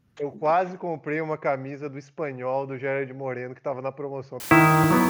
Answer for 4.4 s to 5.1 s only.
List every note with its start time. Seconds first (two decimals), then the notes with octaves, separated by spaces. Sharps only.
4.51 D#3 E4
4.90 F#3 B3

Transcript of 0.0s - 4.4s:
eu quase comprei uma camisa do espanhol do Gerard Moreno que tava na promoção.